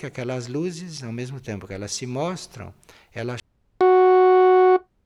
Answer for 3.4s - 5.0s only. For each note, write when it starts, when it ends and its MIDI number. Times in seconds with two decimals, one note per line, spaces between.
3.81 4.76 66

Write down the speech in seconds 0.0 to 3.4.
que aquelas luzes, ao mesmo tempo que elas se mostram, elas